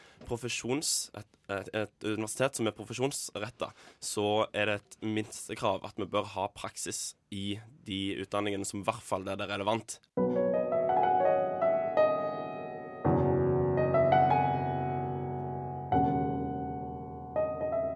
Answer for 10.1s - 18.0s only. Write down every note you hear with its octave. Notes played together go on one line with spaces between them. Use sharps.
B1 B2 F#3 B4
C#5
D#5
E5
F#5
G#5
F#5
C#5
D#5
E5
D#5
F#1 E2 B2 F#3
D#5
E5
F#5
G#5
E1 D#2 C#3 F#5
D#5
D#5
E5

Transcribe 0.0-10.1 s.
profesjons, et, et, et universitet som er profesjonsretta, så er det et minstekrav at vi bør ha praksis i de utdanningene som i hvert fall der det er relevant.